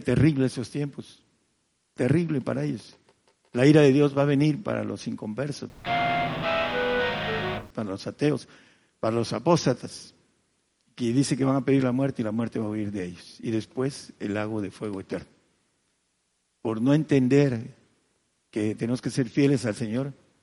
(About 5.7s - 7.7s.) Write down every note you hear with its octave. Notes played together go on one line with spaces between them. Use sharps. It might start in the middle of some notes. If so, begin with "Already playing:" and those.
E2 C3 D#3 F#3 F5
G3 B3 D#4 G#4 E5
B4
G#2 D#3 F#3 A#3 D#4
A4
F#4